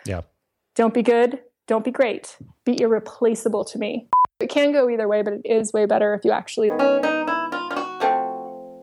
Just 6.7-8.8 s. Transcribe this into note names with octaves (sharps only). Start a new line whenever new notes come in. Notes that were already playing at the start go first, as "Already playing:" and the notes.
Already playing: D#3 G#3 B3
C#4
D#4
E4
F4
F4
F#4
F3 A3 C4